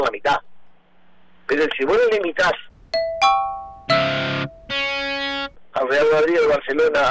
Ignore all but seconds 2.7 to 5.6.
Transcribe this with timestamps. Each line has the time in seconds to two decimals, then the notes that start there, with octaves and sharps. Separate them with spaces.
2.94 E5
3.22 G5 C#6 E6
3.90 C#2 F3 E5 E6
4.71 C#4